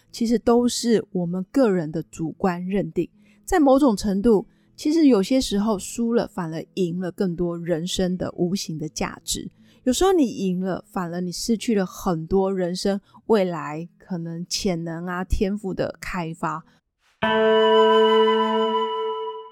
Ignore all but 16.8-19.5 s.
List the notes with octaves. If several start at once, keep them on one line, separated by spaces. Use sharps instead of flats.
A3 A4 B5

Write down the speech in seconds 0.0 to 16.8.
其实都是我们个人的主观认定。在某种程度，其实有些时候输了，反而赢了更多人生的无形的价值。有时候你赢了，反而你失去了很多人生未来可能潜能啊、天赋的开发，